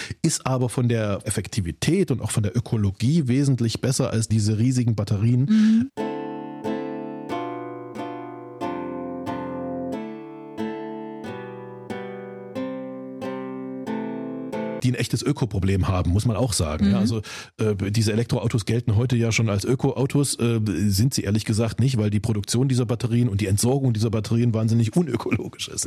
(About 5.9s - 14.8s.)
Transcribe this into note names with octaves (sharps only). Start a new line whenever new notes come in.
D3 A3 C4 E4
D3 A3 C4 E4
B2 B3 D4 F4
B2 B3 D4 F4
F2 C3 G3 D4 F4
F2 C3 G3 D4 F4
D3 A3 E4
D3 A3 E4
B2 G3 B3
B2 G3 B3
C3 G3 C4
C3 G3 C4
C3 E3 A3 C4
C3 E3 A3 C4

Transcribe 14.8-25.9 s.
die ein echtes Ökoproblem haben, muss man auch sagen. Mhm. Ja, also äh, diese Elektroautos gelten heute ja schon als Ökoautos, äh, sind sie ehrlich gesagt nicht, weil die Produktion dieser Batterien und die Entsorgung dieser Batterien wahnsinnig unökologisch ist.